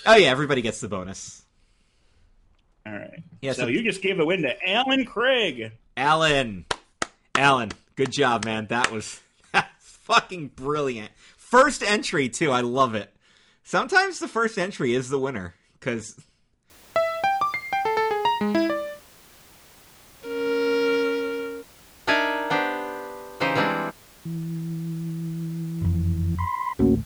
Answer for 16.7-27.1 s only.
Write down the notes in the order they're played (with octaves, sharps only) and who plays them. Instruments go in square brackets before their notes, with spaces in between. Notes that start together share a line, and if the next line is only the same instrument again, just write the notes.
[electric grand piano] E5
G5
D6
C7
G5
A4
A4
G#4
A#5
G#3
E4
D5
[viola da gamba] C#4 A#4
[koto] D4 D#4 A#4 D5 E5 G#5
B3 D4 G4 C5
C#3 E3 D#4 G4 C5
E3 G3 G#3 C4 D4
[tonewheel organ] E3
[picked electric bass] F#1 F2
[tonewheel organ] B5 C6
[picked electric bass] A1 D2 A3 [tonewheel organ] A#3 C#4 F#4